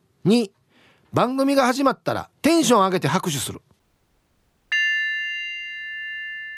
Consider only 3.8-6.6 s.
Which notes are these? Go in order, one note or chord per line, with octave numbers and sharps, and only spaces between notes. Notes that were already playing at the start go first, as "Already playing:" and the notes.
A6 C7 F7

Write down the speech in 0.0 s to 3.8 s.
2番組が始まったらテンション上げて拍手する。